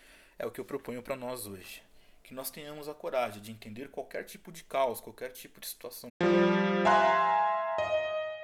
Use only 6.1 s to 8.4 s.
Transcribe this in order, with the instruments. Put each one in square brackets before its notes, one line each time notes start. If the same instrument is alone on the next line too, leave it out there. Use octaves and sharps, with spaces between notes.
[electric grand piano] F3 G3
E5 F5 G#5 A#5 C6 F#6
D#5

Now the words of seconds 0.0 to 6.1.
É o que eu proponho para nós hoje que nós tenhamos a coragem de entender qualquer tipo de caos, qualquer tipo de situação